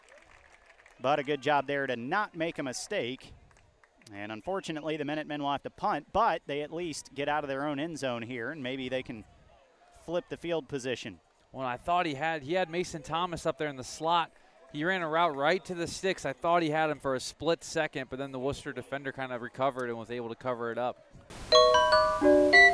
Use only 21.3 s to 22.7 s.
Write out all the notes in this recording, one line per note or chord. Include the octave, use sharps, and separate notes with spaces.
B4 D#5 C#6
B5 G6
D#5 B5 D6 F#6
D4 F#4 D5
G4 F5 B6